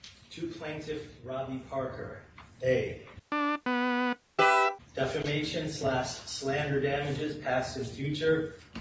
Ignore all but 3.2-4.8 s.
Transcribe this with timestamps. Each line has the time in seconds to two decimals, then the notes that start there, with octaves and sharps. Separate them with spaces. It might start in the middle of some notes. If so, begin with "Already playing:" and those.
3.32 D4
3.66 B3
4.39 G4 B4 E5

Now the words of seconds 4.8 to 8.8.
Defamation slash slander damages past and future,